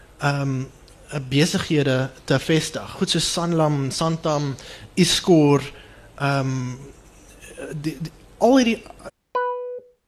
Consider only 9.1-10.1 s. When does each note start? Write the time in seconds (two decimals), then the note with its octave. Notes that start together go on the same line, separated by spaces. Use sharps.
9.35 B4